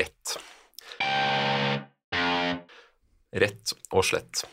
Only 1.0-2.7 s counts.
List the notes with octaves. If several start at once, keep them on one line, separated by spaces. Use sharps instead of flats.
C#2 G5
F2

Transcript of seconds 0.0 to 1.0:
rett.